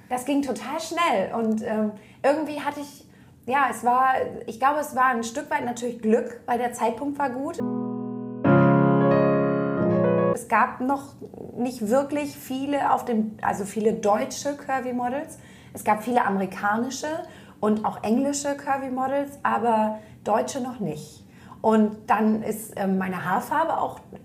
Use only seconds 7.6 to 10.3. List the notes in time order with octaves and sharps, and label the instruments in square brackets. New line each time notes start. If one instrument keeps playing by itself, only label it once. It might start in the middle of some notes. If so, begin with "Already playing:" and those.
Already playing: [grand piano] B2 G#3 B3
C#3 F3 G#3 C#5
C#5
D#5
A#2 F3 G#3 D#5
C#5
B4
C#5